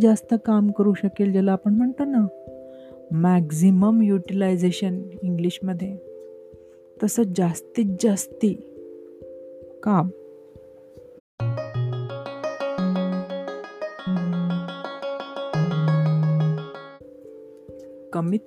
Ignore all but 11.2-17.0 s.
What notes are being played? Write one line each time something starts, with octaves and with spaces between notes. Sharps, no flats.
A#2 C#4
D#5
B2 G#4
G#4
C#4
C#4
D#5
C#4
F#3 G#4
C#4
G#4
C#4
G#4
G#4
D#5
C#4
F#3
F3 G#4
C#4
C#4
C#4
C#4
C#4
C#4
C#4
D#3 G#4
F3
D#3 C#4
C#5
G#4
C#5
G#4
C#4
C#4